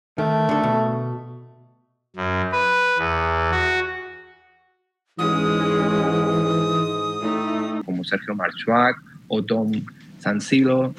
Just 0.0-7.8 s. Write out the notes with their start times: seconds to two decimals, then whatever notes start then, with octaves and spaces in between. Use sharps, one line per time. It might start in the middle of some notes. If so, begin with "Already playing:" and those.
0.18 D#3 A3
0.49 D3 A4
0.63 B2
2.16 F#2
2.52 B4
2.98 E2
3.52 F#4
5.19 G#2 E3 G#3 C#4 D#6
7.21 A2 A3 D#4